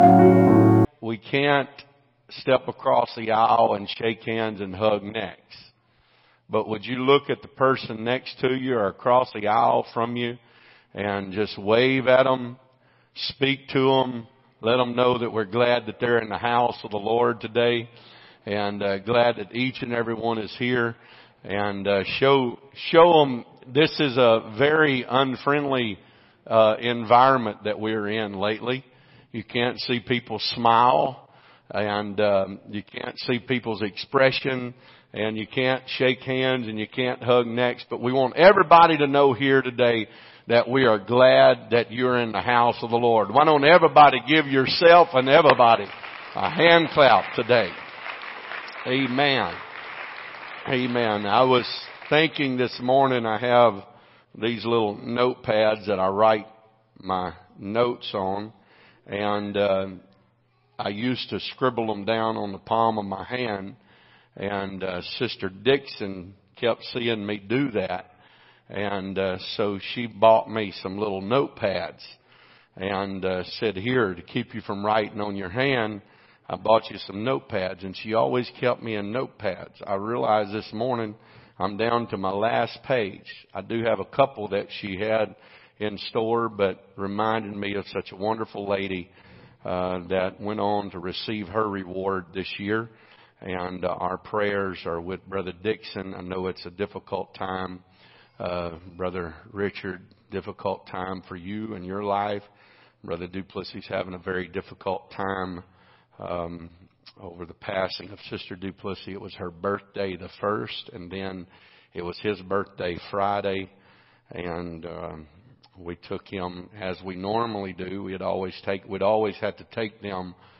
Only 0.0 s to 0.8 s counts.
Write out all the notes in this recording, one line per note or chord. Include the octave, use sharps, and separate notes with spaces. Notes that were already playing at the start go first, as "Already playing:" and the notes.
Already playing: A2 F#3 C#4 F5 F#5
F#4
C#5
A2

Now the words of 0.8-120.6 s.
we can't step across the aisle and shake hands and hug necks. But would you look at the person next to you or across the aisle from you and just wave at them, speak to them, let them know that we're glad that they're in the house of the Lord today and uh, glad that each and every one is here. and uh, show show them this is a very unfriendly uh, environment that we're in lately. You can't see people smile, and um, you can't see people's expression, and you can't shake hands, and you can't hug necks. But we want everybody to know here today that we are glad that you're in the house of the Lord. Why don't everybody give yourself and everybody a hand clap today? Amen. Amen. I was thinking this morning I have these little notepads that I write my notes on and uh, I used to scribble them down on the palm of my hand and uh, Sister Dixon kept seeing me do that and uh, so she bought me some little notepads and uh, said, "Here to keep you from writing on your hand, I bought you some notepads." And she always kept me in notepads. I realized this morning I'm down to my last page. I do have a couple that she had in store, but reminded me of such a wonderful lady uh, that went on to receive her reward this year. And uh, our prayers are with Brother Dixon. I know it's a difficult time uh, Brother Richard, difficult time for you and your life. Brother Duplessis having a very difficult time um, over the passing of Sister Duplessis. It was her birthday the first, and then it was his birthday Friday, and um, we took him as we normally do. We'd always take we'd always have to take them